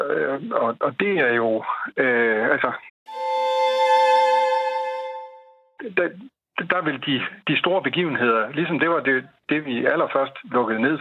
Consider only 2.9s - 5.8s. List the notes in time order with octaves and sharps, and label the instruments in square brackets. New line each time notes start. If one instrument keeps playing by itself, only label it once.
[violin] C5 A5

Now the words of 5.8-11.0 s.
der, der vil de, de store begivenheder, ligesom det var det, det vi allerførst lukkede ned